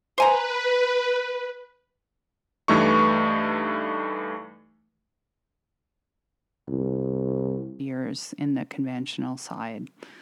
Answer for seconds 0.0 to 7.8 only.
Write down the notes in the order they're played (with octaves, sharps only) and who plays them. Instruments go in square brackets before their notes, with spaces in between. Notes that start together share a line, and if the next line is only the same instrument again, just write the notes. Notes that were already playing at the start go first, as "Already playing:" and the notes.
[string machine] B4 [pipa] C5 G#5 A#5
[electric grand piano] G2 E3 A3 D#4 C#6
[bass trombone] C2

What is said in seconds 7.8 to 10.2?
years in the conventional side.